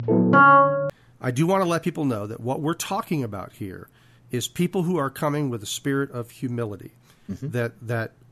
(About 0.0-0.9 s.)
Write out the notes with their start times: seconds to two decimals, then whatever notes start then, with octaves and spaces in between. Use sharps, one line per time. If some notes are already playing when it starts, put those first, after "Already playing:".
Already playing: A#2
0.08 F#3 B3 E4 A4
0.32 D3 C#4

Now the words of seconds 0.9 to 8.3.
I do want to let people know that what we're talking about here is people who are coming with a spirit of humility. Mm-hmm. That that